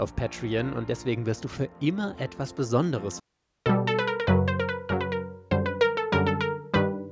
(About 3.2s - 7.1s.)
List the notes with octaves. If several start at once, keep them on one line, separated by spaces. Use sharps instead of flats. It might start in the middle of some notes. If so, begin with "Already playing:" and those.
B2 G3 A4
A4
B4
A#4
A#4
F#2 C#3 F#3 B4
C5
A#4
B4
F#2 C#3 F#3 A#4
B4
A#4
F#2 D3 G3 C5
B4
A#4
A4
F#2 D3 G3 A#4
A4
A#4
G2 D#3 G3 B4